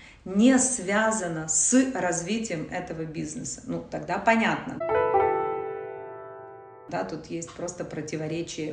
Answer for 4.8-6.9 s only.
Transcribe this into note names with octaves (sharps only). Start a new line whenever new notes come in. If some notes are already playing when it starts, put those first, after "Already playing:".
Already playing: E5
A4
B4
G4
A4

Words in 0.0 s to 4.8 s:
не связано с развитием этого бизнеса. Ну, тогда понятно,